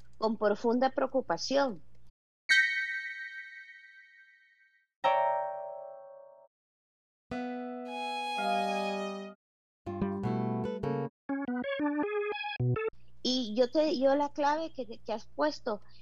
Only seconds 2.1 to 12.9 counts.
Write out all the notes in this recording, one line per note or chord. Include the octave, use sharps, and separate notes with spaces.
G6 A#6 B6 C#7
C#5 D5 E5 G5 A#5
B3 E5
G#5
G3 D#5 F5
G2 F4
G3
B2 A3 E4
A4 B4
C#3 A#3 A4
C#4
B3
C#5
D4
G#4
G#5
B2
A4